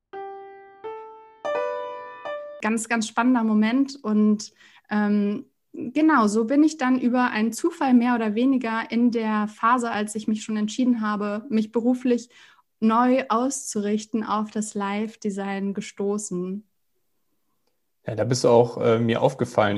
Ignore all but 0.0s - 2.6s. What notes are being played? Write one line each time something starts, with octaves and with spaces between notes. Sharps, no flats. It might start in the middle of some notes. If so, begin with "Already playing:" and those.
G4
A4
D5
B4
D5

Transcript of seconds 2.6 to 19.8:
ganz, ganz spannender Moment und ähm, Genau, so bin ich dann über einen Zufall mehr oder weniger in der Phase, als ich mich schon entschieden habe, mich beruflich neu auszurichten auf das Live-Design gestoßen? Ja, da bist du auch äh, mir aufgefallen.